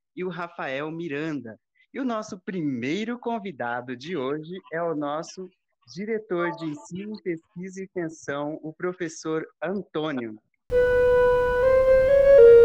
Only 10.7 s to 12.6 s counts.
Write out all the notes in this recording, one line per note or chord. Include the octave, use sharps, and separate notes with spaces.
B4
C5
C5
C#5
C#5
A#4